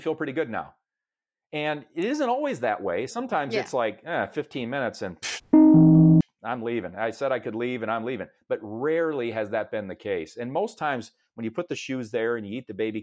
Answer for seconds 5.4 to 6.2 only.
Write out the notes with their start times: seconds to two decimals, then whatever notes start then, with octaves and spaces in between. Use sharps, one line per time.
5.53 C4 D#4
5.74 E3
5.94 E3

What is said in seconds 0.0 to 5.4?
feel pretty good now. And it isn't always that way. Sometimes yeah. it's like eh, 15 minutes and